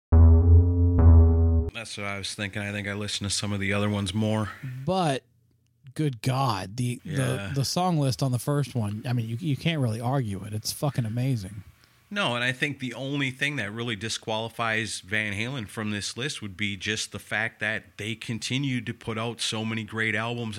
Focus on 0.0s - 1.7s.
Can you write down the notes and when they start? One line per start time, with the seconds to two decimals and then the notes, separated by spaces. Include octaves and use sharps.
0.12 E2
0.41 F2
0.98 E2